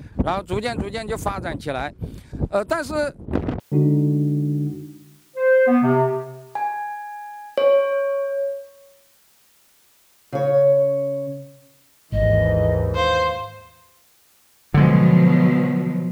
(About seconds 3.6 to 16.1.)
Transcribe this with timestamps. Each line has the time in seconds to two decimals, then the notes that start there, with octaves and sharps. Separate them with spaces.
3.72 D3 G#3 D4 D#4 F#4
5.36 C5
5.66 B3
5.82 C3
6.55 G#5
7.58 C#5
10.32 C#3 C#5
12.12 G#1 D#2 G#2 E3 D#5
12.95 C5 F5
14.74 B2 D3 F3 F#3 G#3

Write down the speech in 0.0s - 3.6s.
然后逐渐逐渐就发展起来，呃，但是。